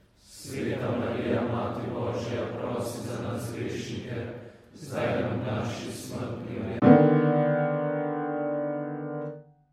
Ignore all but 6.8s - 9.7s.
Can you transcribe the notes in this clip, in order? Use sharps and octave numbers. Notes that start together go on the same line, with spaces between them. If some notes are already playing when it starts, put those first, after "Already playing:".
D3 D#3 B3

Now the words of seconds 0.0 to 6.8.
Sveta Marija, Mati Božja, prosi za nas grešnike, zdaj in v naši smrtni uri.